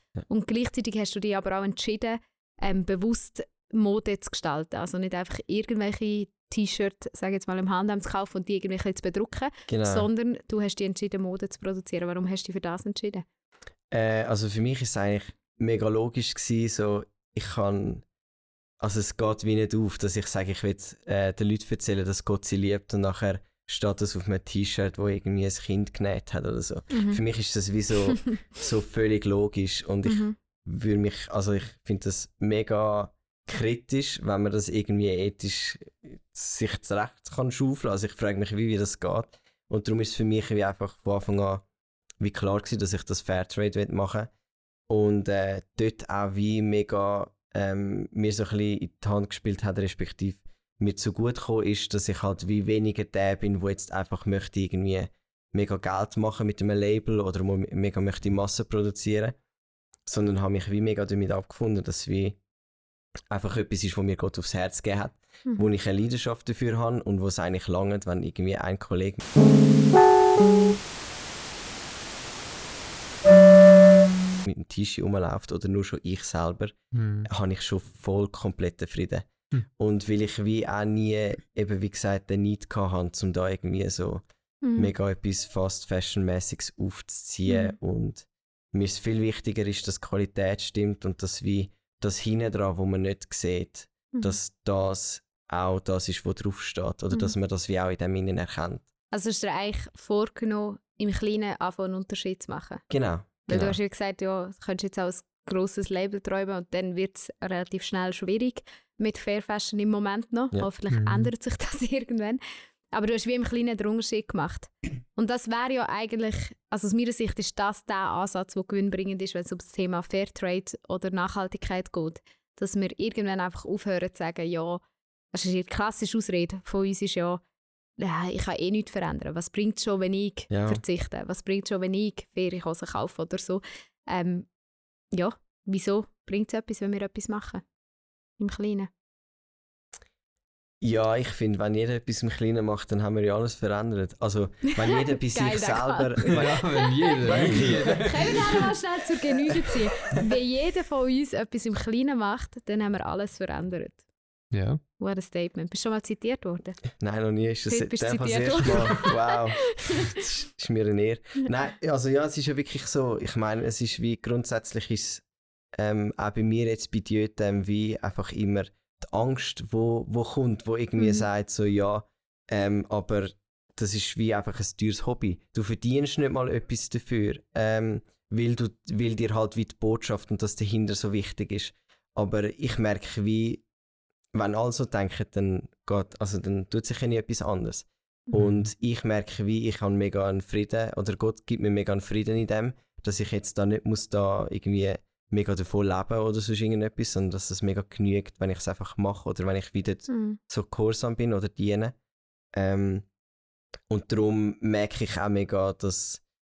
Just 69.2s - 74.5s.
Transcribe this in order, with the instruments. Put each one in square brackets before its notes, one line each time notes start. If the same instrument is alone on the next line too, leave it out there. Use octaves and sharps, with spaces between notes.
[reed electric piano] D3 G#3 A3 C4
F#4 G#4 F#5 A5
G3 G#4
[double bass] F#3 [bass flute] D5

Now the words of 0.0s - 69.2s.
Ja. Und gleichzeitig hast du dich aber auch entschieden, ähm, bewusst Mode zu gestalten. Also nicht einfach irgendwelche T-Shirts, sage ich jetzt mal, im Handel zu kaufen und die irgendwie zu bedrucken, Genau. sondern du hast dich entschieden, Mode zu produzieren. Warum hast du dich für das entschieden? Äh, also für mich ist es eigentlich mega logisch gewesen, so ich kann, also es geht wie nicht auf, dass ich sage, ich will äh, den Leuten erzählen, dass Gott sie liebt und nachher steht das auf einem T-Shirt, wo irgendwie ein Kind genäht hat oder so. Für mich ist das wie so, so völlig logisch und ich Mhm. würde mich, also ich finde das mega kritisch, wenn man das irgendwie ethisch sich zurecht kann schaufeln. Also ich frage mich, wie, wie das geht. Und darum ist es für mich wie einfach von Anfang an wie klar gewesen, dass ich das Fairtrade will machen und äh, dort auch wie mega ähm, mir so ein bisschen in die Hand gespielt hat, respektive mir zu gut gekommen ist, dass ich halt wie weniger der bin, wo jetzt einfach möchte irgendwie mega Geld machen mit einem Label oder mega möchte Masse produzieren, sondern habe mich wie mega damit abgefunden, dass wie einfach etwas ist, was mir Gott aufs Herz gegeben hat, Mhm. wo ich eine Leidenschaft dafür habe und wo es eigentlich langt, wenn irgendwie ein Kollege